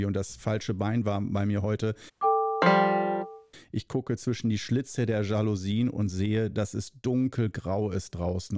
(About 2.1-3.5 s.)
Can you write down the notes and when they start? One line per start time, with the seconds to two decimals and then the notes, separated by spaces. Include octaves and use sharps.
2.21 A4 G5 D6
2.62 F3 G3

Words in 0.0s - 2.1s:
Und das falsche Bein war bei mir heute,